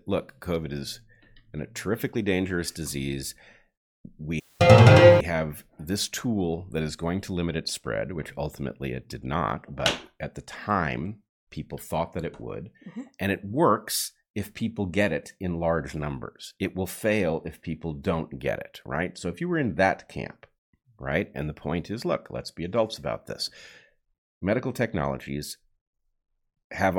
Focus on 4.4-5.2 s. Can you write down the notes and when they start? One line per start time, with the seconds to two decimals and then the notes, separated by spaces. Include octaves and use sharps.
4.61 F3
4.70 A#2
4.78 B2
4.87 D#3
4.96 F3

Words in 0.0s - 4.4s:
look, COVID is a terrifically dangerous disease. We